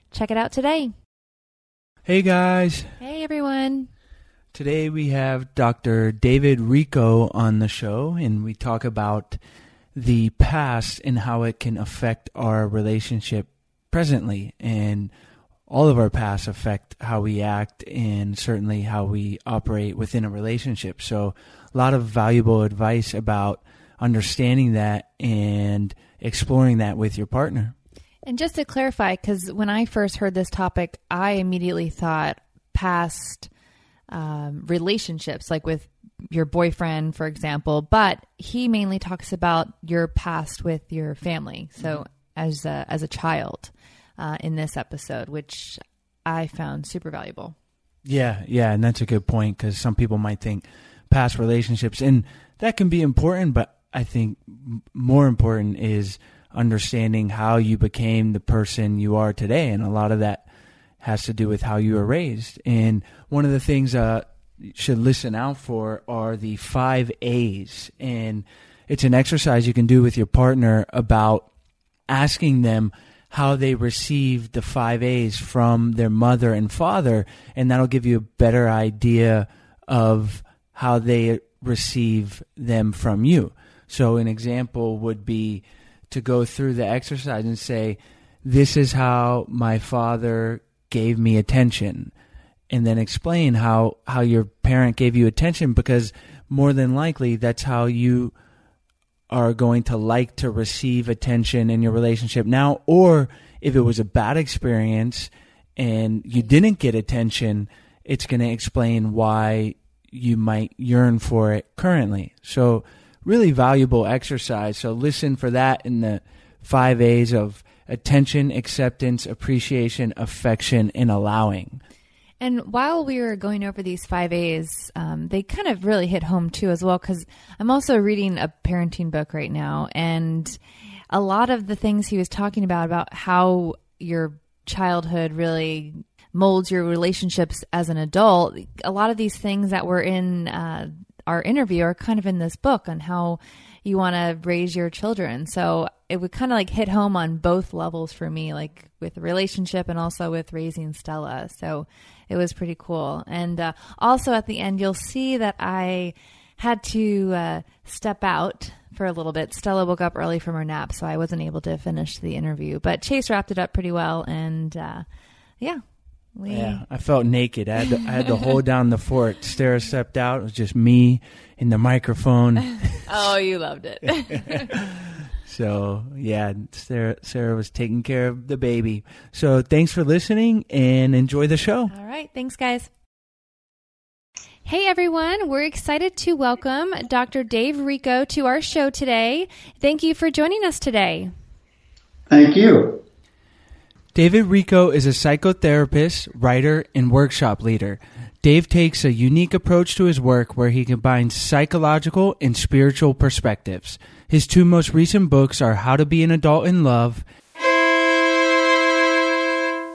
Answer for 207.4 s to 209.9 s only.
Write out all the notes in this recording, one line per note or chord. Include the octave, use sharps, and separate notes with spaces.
E4 C5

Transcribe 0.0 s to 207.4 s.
Check it out today. Hey guys. Hey everyone. Today we have Dr. David Richo on the show, and we talk about the past and how it can affect our relationship presently and all of our past affect how we act and certainly how we operate within a relationship. So a lot of valuable advice about understanding that and exploring that with your partner. And just to clarify, because when I first heard this topic, I immediately thought past um, relationships, like with your boyfriend, for example, but he mainly talks about your past with your family. So mm-hmm. as a, as a child uh, in this episode, which I found super valuable. Yeah, yeah, and that's a good point because some people might think past relationships, and that can be important, but I think more important is understanding how you became the person you are today. And a lot of that has to do with how you were raised. And one of the things uh, should listen out for are the five A's. And it's an exercise you can do with your partner about asking them how they received the five A's from their mother and father. And that'll give you a better idea of how they receive them from you. So, an example would be to go through the exercise and say, This is how my father gave me attention. And then explain how, how your parent gave you attention because more than likely that's how you are going to like to receive attention in your relationship now. Or if it was a bad experience and you didn't get attention, it's going to explain why you might yearn for it currently. So, really valuable exercise. So listen for that in the five A's of attention, acceptance, appreciation, affection, and allowing. And while we were going over these five A's, um, they kind of really hit home too, as well, because I'm also reading a parenting book right now. And a lot of the things he was talking about, about how your childhood really molds your relationships as an adult, a lot of these things that were in uh, our interview are kind of in this book on how you want to raise your children. So it would kind of like hit home on both levels for me, like with relationship and also with raising Stella. So it was pretty cool. And uh, also at the end, you'll see that I had to uh, step out for a little bit. Stella woke up early from her nap, so I wasn't able to finish the interview. But Chase wrapped it up pretty well, and uh, yeah, we... Yeah, I felt naked. I had to, I had to hold down the fort. Sarah stepped out. It was just me in the microphone. oh, you loved it. so yeah, Sarah Sarah was taking care of the baby. So thanks for listening and enjoy the show. All right, thanks guys. Hey everyone, we're excited to welcome Dr. Dave Richo to our show today. Thank you for joining us today. Thank you. David Richo is a psychotherapist, writer, and workshop leader. Dave takes a unique approach to his work where he combines psychological and spiritual perspectives. His two most recent books are How to Be an Adult in Love